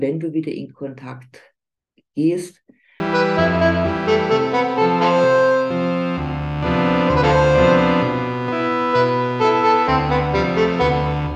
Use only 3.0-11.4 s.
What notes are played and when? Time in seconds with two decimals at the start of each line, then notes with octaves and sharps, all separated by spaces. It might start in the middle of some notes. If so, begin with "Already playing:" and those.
Already playing: E3 G3
3.14 B4
3.37 F2 E4
3.61 E4
3.85 E3 G3
4.07 A3
4.30 C3 A3
4.53 B3
4.77 C4 A4
4.81 F3
5.01 F4 A4 C5
5.23 C3
5.70 F3 C4
6.17 D2
6.62 C3 F3 B3 D4
7.09 D2 C5
7.16 B4
7.23 F4 A4 C5
7.55 C3 F3 B3 D4
8.02 B2
8.48 B3 E4
8.94 B2 B4
9.41 B3 E4 A4
9.65 A4
9.88 D2 C4
10.11 B3
10.34 C3 F3 G3
10.57 A3
10.80 D2 B3